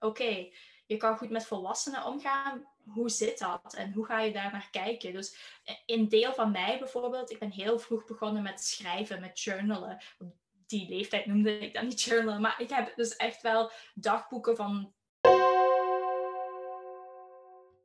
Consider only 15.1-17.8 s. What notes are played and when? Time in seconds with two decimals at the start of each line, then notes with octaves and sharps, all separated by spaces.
15.25 F#4 C5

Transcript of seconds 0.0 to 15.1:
Oké, je kan goed met volwassenen omgaan. Hoe zit dat? En hoe ga je daar naar kijken? Dus in deel van mij bijvoorbeeld, ik ben heel vroeg begonnen met schrijven, met journalen. Op die leeftijd noemde ik dat niet journalen, maar ik heb dus echt wel dagboeken van